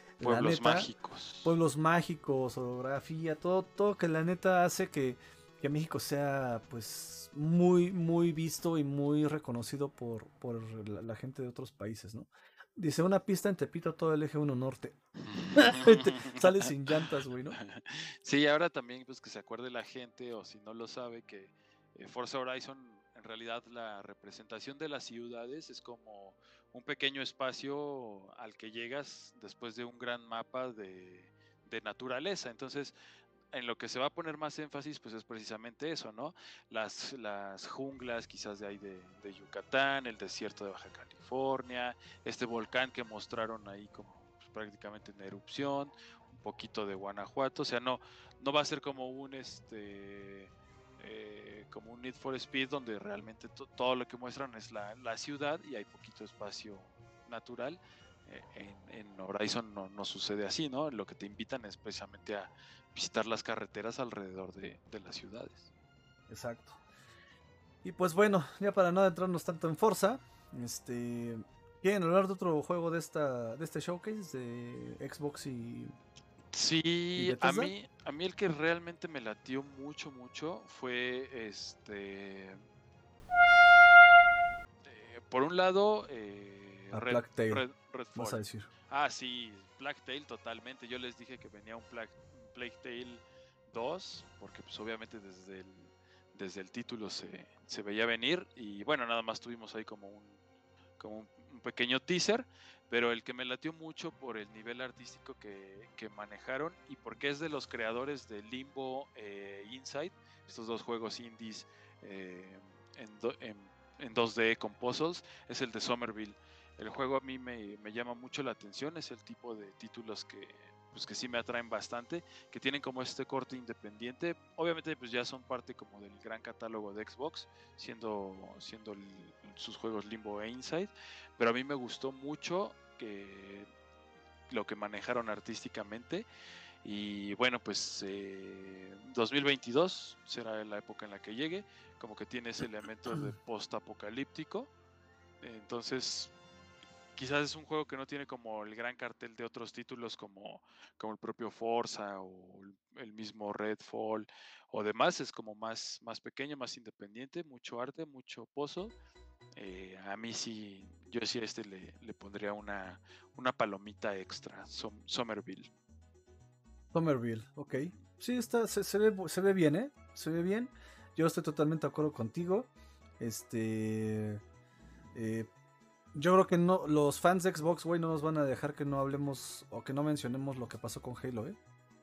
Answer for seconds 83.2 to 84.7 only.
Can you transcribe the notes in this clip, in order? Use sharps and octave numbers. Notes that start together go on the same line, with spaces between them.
F5